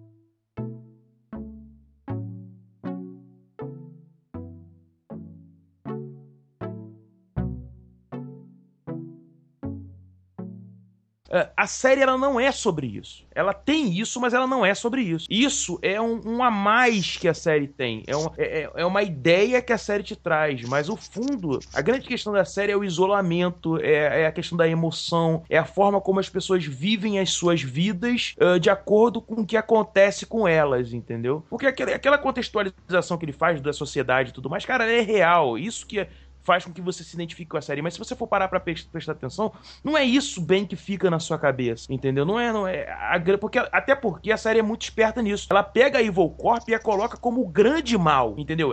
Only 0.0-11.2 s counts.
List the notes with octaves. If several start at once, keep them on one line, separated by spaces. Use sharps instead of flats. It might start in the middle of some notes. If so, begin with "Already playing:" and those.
Already playing: A2 E4
B2 A3 E4 A4
C#2 C#3 A3
A2 F#3 C#4
B2 F#3 C#4 F#4
C#3 E3 B3 A4
F#2 E3 B3 E4
F#2 E3 A3 C#4
C#3 A3 F#4 A4
A2 F#3 A3 E4 A4
C#2 B2 F#3 B3
C#3 F#3 B3 A4
C#3 E3 B3 E4
F#2 C#3 A3 C#4
A2 F#3 A3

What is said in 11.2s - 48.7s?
É, A série ela não é sobre isso. Ela tem isso, mas ela não é sobre isso. Isso é um, um a mais que a série tem. É, um- é, é- é uma ideia que a série te traz. Mas o fundo, a grande questão da série é o isolamento, é, é a questão da emoção, é a forma como as pessoas vivem as suas vidas ah, de acordo com o que acontece com elas, entendeu? Porque aquela, aquela contextualização que ele faz da sociedade e tudo mais, cara, é real. Isso que é faz com que você se identifique com a série. Mas se você for parar pra prestar atenção, não é isso bem que fica na sua cabeça, entendeu? Não é, não é a porque até porque a série é muito esperta nisso. Ela pega a Evil Corp e a coloca como o grande mal, entendeu?